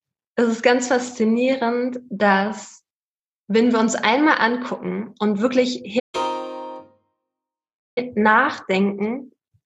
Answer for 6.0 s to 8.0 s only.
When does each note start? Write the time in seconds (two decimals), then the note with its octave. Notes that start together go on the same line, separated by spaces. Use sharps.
6.14 D#3 C4 F4 A#4 D#5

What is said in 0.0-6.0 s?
es ist ganz faszinierend, dass wenn wir uns einmal angucken und wirklich